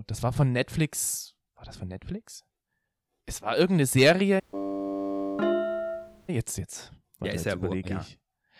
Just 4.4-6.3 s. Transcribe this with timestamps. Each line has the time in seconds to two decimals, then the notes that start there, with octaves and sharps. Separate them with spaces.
4.53 G2
5.39 G#3 F4 E5 F6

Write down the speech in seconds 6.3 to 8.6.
Jetzt, jetzt. Ja, ist jetzt ja wo- ja.